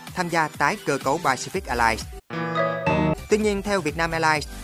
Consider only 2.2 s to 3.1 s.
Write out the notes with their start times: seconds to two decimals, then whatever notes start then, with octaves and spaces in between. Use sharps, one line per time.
2.30 A#2 E3
2.55 C#5 E5 D#6
2.87 D#2 F#3 D#5 A5